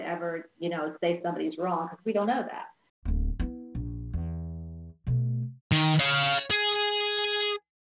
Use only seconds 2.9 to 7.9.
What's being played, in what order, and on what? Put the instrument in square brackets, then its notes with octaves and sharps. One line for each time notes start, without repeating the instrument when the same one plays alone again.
[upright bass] D1 A#3
B3 E4
A#1
E2
B2 A3
[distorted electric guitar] D#3
C#5 F5
G#4